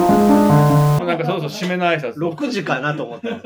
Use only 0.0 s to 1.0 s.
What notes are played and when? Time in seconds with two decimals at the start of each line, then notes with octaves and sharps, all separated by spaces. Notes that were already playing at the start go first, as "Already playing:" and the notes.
Already playing: F3 D#4
0.09 G#3
0.29 D4
0.49 D3
0.70 D3